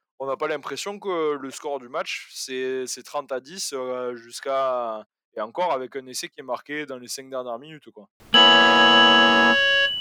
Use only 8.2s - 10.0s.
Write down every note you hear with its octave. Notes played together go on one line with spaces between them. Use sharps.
A#3 B3 E4 C#5 G#5 E6 F#7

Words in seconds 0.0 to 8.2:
on n'a pas l'impression que le score du match, c'est c'est 30 à 10, heu, jusqu'à et encore avec un essai qui est marqué dans les 5 dernières minutes.